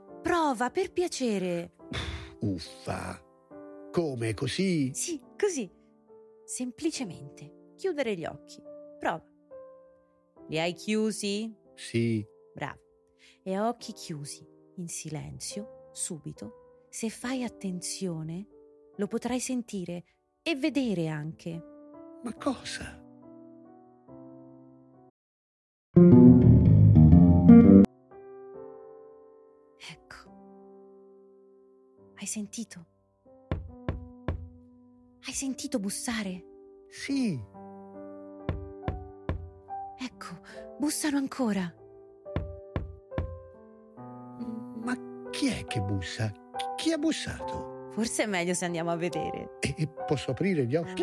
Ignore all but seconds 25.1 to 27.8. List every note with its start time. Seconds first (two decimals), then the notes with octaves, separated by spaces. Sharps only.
25.96 F3
26.12 B2
26.27 F2
26.41 D#1
26.65 G#1
26.95 D#2
27.12 F2
27.49 A#3
27.64 G2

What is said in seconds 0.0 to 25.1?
Prova, per piacere. Uffa. Come così? Sì, così. Semplicemente chiudere gli occhi. Prova. Li hai chiusi? Sì. Bravo. E a occhi chiusi, in silenzio, subito, se fai attenzione, lo potrai sentire e vedere anche. Ma cosa?